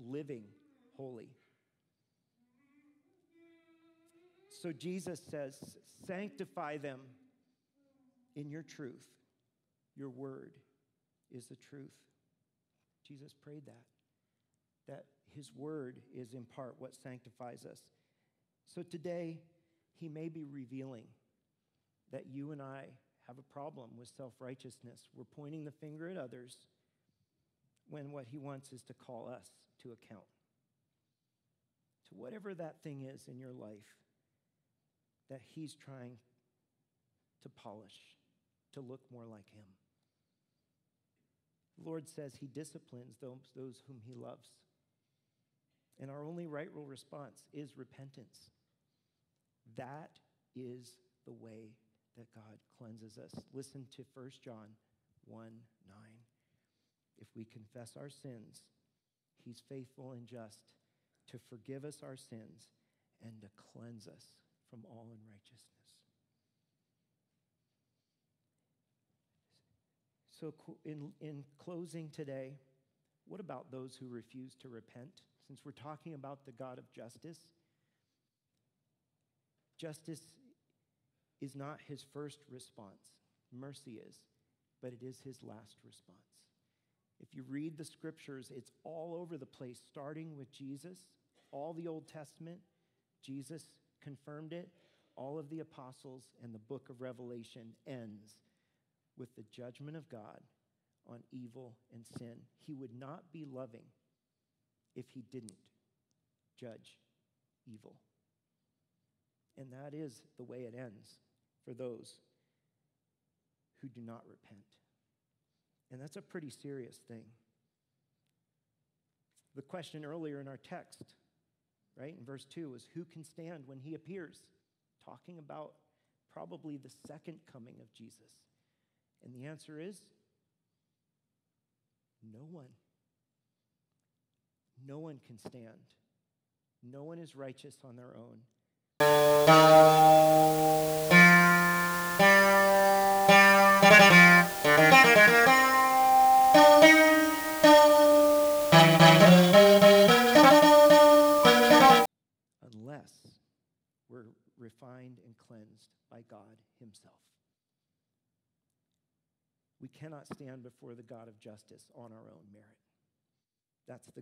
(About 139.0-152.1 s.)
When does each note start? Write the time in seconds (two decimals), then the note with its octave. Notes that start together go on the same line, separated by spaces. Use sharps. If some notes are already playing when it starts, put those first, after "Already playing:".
Already playing: D3
139.47 D#3
141.11 F3
142.19 G3
143.29 G3
143.82 G3
143.90 G#3
143.99 G3
144.10 F3
144.64 D3
144.77 D#3
144.92 C4
145.04 A#3
145.16 G#3
145.28 A#3
145.46 C4
146.54 D4
146.82 D#4
147.64 D4
148.72 D#3
149.00 D#3
149.20 G3
149.26 F3
149.53 G3
149.82 G3
150.08 A#3
150.35 D4
150.43 C4
150.50 D4
150.62 D4
150.90 D4
151.45 A#3
151.70 D4
151.80 C4
151.90 A#3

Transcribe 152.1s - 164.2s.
unless we're refined and cleansed by God Himself. We cannot stand before the God of justice on our own merit. That's the